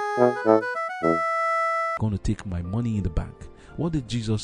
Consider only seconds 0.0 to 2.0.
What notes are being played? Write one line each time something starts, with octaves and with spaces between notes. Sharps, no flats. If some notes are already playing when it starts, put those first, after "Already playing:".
Already playing: G#4
B2
B4
A2 A4
B4
E5
F#5
E2 E5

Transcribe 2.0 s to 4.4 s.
going to take my money in the bank. What did Jesus